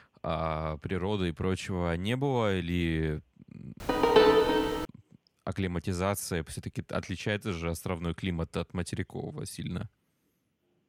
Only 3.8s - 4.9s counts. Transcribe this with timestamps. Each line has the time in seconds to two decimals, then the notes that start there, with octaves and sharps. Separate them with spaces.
3.89 D#4 B4
4.03 A#4
4.16 D#4 A4 B4
4.49 D#4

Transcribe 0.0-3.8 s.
а, природы и прочего, не было ли